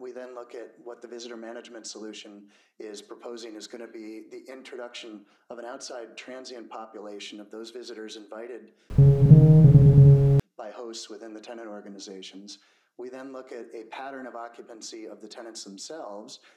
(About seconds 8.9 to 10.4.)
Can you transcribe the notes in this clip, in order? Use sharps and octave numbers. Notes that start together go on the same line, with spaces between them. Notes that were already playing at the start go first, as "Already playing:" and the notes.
C#3
C#3
D#3
C#3
C#3
C#3
C#3